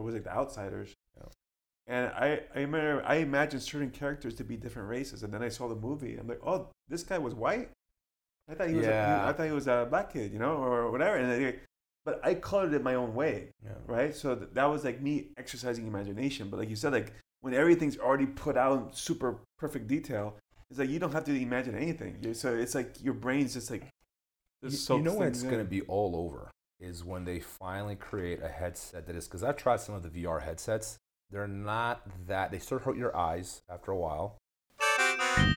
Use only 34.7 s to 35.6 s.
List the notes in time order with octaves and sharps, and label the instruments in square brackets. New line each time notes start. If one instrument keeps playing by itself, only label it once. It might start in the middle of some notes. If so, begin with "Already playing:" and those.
[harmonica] A4 C#5 D5 [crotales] G6 E7
[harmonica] C4 F#4 G4 [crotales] D7
[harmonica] B3 C4 F#4 [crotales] D#6
[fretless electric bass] G1 D#2 [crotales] A#6 G7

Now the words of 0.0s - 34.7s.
It was like The Outsiders, Yeah. and I, I remember I imagined certain characters to be different races, and then I saw the movie. I'm like, oh, this guy was white. I thought he was. Yeah. A, I thought he was a black kid, you know, or whatever. And then, but I colored it my own way, Yeah. right? So th- that was like me exercising imagination. But like you said, like when everything's already put out in super perfect detail, it's like you don't have to imagine anything. You- So it's like your brain's just like. You, just you know when things it's going to be all over is when they finally create a headset that is because I've tried some of the VR headsets. They're not that they start to hurt your eyes after a while.